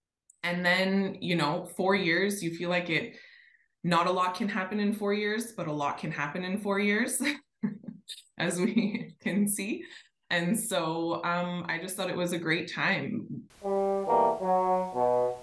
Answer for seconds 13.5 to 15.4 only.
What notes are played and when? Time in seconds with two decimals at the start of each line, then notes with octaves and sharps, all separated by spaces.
13.65 G3
14.07 B2 E3 G3 A3 A#3
14.41 F#3
14.94 B2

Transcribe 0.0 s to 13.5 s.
And then, you know, four years, you feel like it, not a lot can happen in four years, but a lot can happen in four years. as we can see. And so um, I just thought it was a great time.